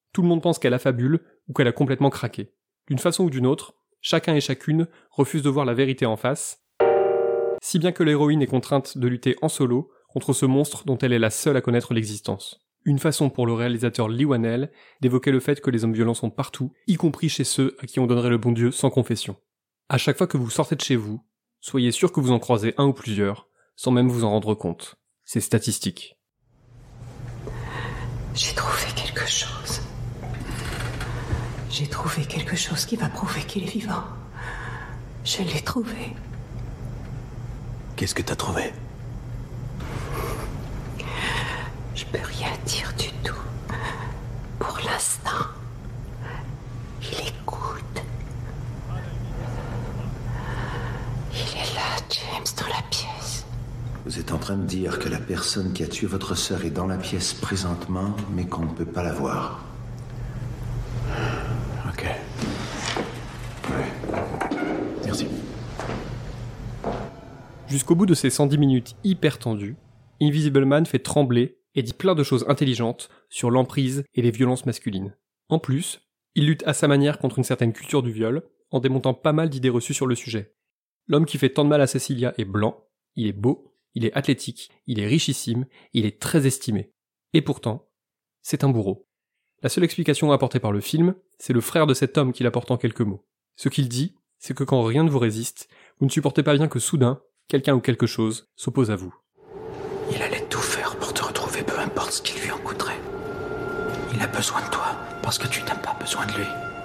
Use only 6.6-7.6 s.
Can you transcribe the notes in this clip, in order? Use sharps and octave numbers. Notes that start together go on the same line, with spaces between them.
F#4 G4 A#4 D5 D#5 F6